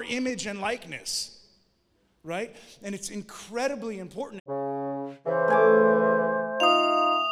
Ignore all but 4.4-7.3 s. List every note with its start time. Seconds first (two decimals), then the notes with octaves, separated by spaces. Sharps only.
4.48 C#3
5.26 C#3 E3 C5
5.48 A3 G#5 D6
6.60 D#4 F4 D#6 F7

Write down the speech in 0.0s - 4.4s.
image and likeness, right? And it's incredibly important.